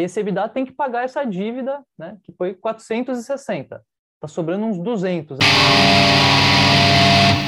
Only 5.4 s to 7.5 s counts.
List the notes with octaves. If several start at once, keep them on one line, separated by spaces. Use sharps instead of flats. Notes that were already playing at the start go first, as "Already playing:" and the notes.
G2 C#3